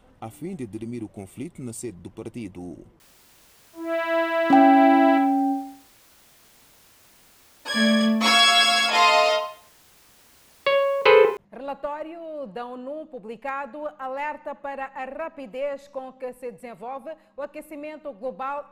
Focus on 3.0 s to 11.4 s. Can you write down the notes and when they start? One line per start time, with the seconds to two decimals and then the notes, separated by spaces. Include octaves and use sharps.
3.75 E4
4.50 C#4 G5
7.68 A3 D5 G#6
8.21 F5 C#6 E6 F6 G#6
8.91 A4 D#5 F5 C6
10.66 C#5
11.05 G#4 A4 B4 C5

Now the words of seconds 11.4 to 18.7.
Relatório da ONU publicado alerta para a rapidez com que se desenvolve o aquecimento global